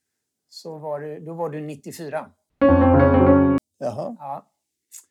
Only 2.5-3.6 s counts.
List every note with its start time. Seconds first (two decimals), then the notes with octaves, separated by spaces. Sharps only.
2.61 C#4
2.68 F2
2.81 C4
2.94 C#3
2.99 C#4
3.14 C4
3.19 F#3
3.26 C#4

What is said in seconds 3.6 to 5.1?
Jaha. Ja.